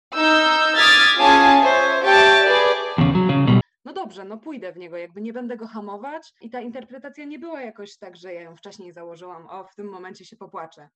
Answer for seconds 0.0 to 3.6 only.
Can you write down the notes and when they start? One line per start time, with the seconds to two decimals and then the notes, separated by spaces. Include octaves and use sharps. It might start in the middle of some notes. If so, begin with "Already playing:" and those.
0.16 D#4 E6 G6
0.77 D6 D#6 F6 G#6 A6 B6
1.19 C#4 F4 G#4 G#5 A5
1.61 C5 C#5 E5
2.03 G4 C#5 E5 G5 A5
2.43 G#4 B4 D5
2.98 E2 C#3
3.15 F#3
3.29 C#3
3.47 B2 G3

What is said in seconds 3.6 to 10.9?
no dobrze, no pójdę w niego, jakby nie będę go hamować. I ta interpretacja nie była jakoś tak, że ja ją wcześniej założyłam, o w tym momencie się popłaczę.